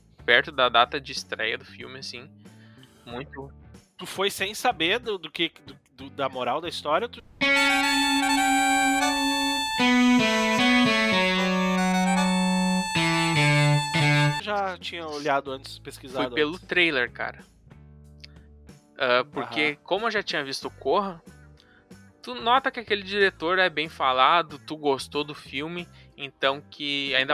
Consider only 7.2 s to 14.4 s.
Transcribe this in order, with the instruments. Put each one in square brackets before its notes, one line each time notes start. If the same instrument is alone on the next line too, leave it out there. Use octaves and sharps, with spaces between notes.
[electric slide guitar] C#4
[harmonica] A5
G5
A5
G5
A5
G5
D5 F#5 A5
[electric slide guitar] B3 [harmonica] B4
[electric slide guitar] A3
[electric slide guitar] B3 [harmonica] C#5
[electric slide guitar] A3
F#3
[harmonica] G4 B4 D5
F#5
F#5
G5
D5 F#5 A5
[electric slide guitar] E3
D3
E3
D3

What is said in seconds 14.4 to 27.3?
já tinha olhado antes, pesquisado? Foi pelo antes? trailer, cara. Uh, porque, Aham. como eu já tinha visto Corra, tu nota que aquele diretor é bem falado, tu gostou do filme, Então que, ainda